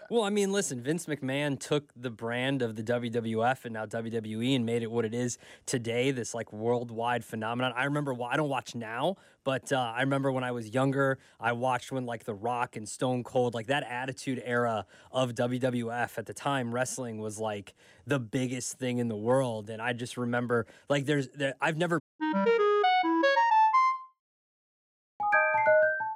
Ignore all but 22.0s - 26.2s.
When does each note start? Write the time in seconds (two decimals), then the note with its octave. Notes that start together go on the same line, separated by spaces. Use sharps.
22.21 D#4
22.33 G3
22.46 A#4
22.59 G#4
22.84 F#5
23.04 E4
23.23 C#5
23.36 A#5
23.51 A5
23.73 C6
25.20 G#5 D#6
25.32 D#5 A5 D#6 G6 G#6 D7
25.54 A5 C7
25.66 D#5 F#6
25.82 G6
26.00 A5